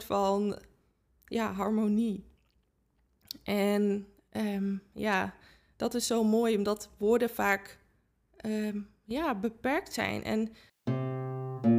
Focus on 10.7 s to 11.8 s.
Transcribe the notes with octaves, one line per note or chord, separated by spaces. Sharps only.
C3
A#2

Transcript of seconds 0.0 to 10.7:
van, ja, harmonie. En um, ja, dat is zo mooi, omdat woorden vaak um, ja, beperkt zijn. En